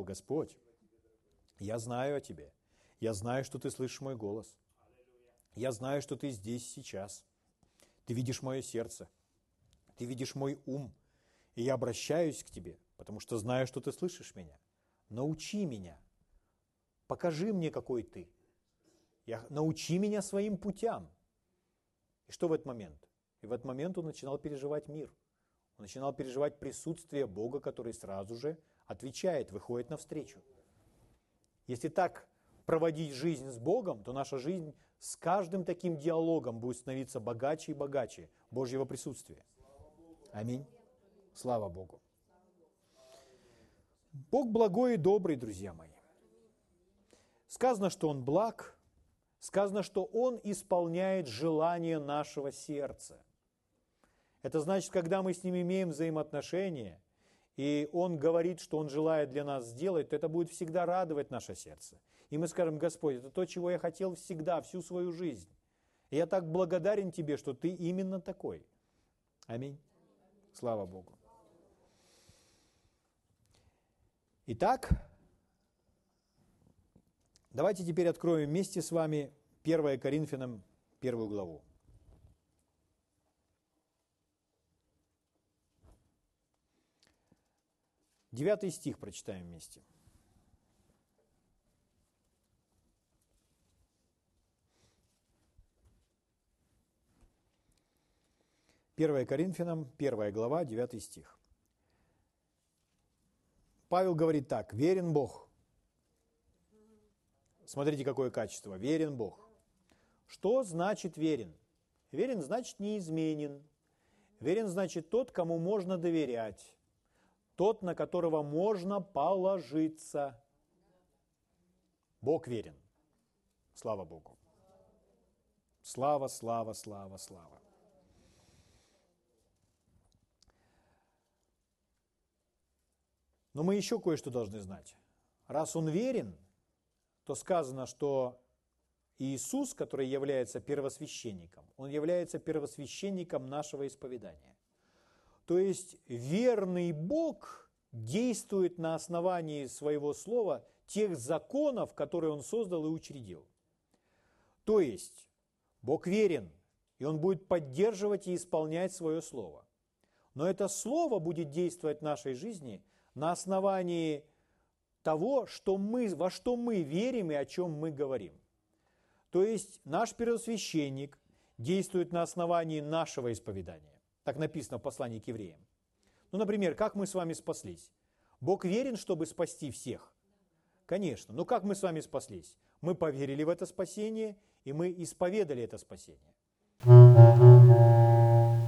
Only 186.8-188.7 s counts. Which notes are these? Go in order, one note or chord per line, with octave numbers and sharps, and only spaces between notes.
B2
A#2
B2
A#2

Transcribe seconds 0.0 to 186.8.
Господь, я знаю о тебе. Я знаю, что ты слышишь мой голос. Я знаю, что ты здесь сейчас. Ты видишь мое сердце. Ты видишь мой ум. И я обращаюсь к тебе потому что знаю, что ты слышишь меня. Научи меня покажи мне, какой ты. Я, научи меня своим путям. И что в этот момент? И в этот момент он начинал переживать мир. Он начинал переживать присутствие Бога, который сразу же отвечает, выходит навстречу. Если так проводить жизнь с Богом, то наша жизнь с каждым таким диалогом будет становиться богаче и богаче Божьего присутствия. Аминь. Слава Богу. Бог благой и добрый, друзья мои. Сказано, что Он благ, сказано, что Он исполняет желание нашего сердца. Это значит, когда мы с Ним имеем взаимоотношения, и Он говорит, что Он желает для нас сделать, то это будет всегда радовать наше сердце. И мы скажем, Господь, это то, чего я хотел всегда, всю свою жизнь. Я так благодарен Тебе, что Ты именно такой. Аминь. Слава Богу. Итак, давайте теперь откроем вместе с вами 1 Коринфянам, первую главу. Девятый стих прочитаем вместе. Первая Коринфянам, первая глава, девятый стих. Павел говорит так, верен Бог. Смотрите, какое качество. Верен Бог. Что значит верен? Верен значит неизменен. Верен значит тот, кому можно доверять. Тот, на которого можно положиться. Бог верен. Слава Богу. Слава, слава, слава, слава. Но мы еще кое-что должны знать. Раз он верен, то сказано, что Иисус, который является первосвященником, он является первосвященником нашего исповедания. То есть верный Бог действует на основании своего слова тех законов, которые он создал и учредил. То есть Бог верен, и он будет поддерживать и исполнять свое слово. Но это слово будет действовать в нашей жизни на основании того, что мы, во что мы верим и о чем мы говорим. То есть наш первосвященник действует на основании нашего исповедания. Так написано в послании к евреям. Ну, например, как мы с вами спаслись? Бог верен, чтобы спасти всех? Конечно. Но как мы с вами спаслись? Мы поверили в это спасение, и мы исповедали это спасение.